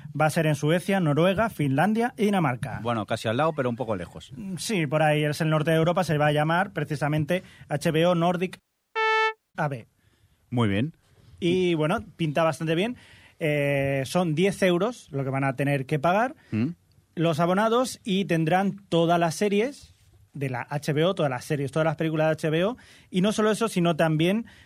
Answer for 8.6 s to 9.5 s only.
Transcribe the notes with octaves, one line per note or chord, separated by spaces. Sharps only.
A4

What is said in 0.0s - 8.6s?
va a ser en Suecia, Noruega, Finlandia y Dinamarca. Bueno, casi al lado, pero un poco lejos. Sí, por ahí es el norte de Europa, se va a llamar precisamente HBO Nordic